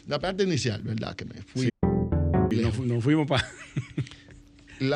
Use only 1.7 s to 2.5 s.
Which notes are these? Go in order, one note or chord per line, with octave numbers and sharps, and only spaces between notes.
E1 F2 G3
E2 D3
D#2 G#2 C3 F#3